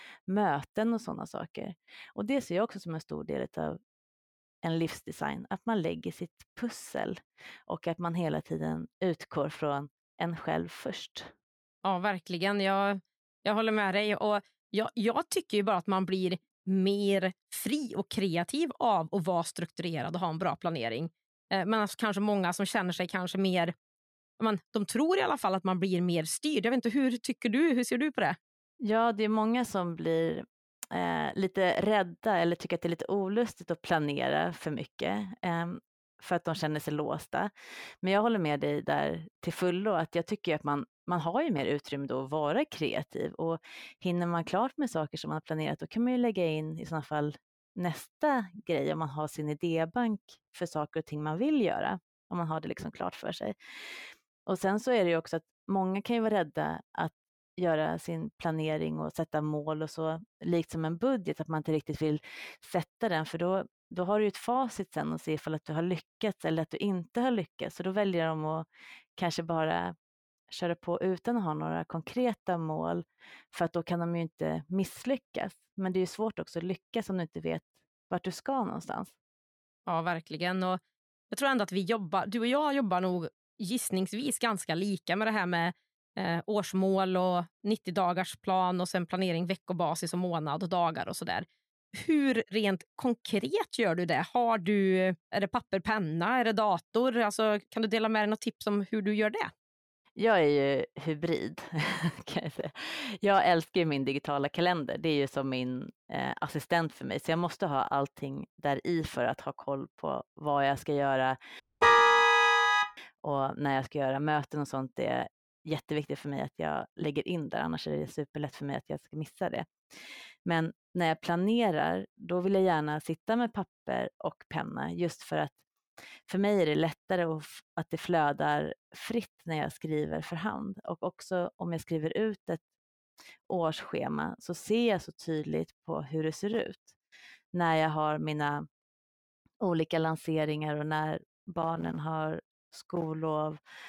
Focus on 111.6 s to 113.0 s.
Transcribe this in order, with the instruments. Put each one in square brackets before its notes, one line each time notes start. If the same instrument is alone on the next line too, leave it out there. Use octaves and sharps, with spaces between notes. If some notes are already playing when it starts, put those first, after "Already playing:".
[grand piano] A#4 D6 A#6 [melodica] G#5 B5 D#6